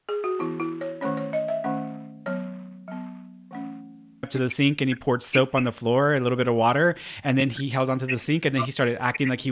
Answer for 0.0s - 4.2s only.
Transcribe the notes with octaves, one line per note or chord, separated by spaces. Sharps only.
G#4
F#4
E3 B3 E4
E4
C#5
D#3 A3 C#4 C#5
C#5
D#5
E5
D#3 A3 C#4
F#3 B3 C#5
F#3 B3
E3 A3 C#4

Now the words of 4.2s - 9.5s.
up to the sink and he poured soap on the floor, a little bit of water, and then he held onto the sink, and then he started acting like he